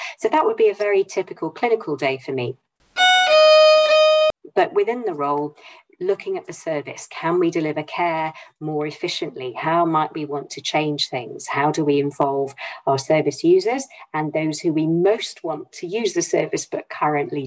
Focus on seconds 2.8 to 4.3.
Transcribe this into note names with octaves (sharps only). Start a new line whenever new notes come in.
F#5
D#5
D#5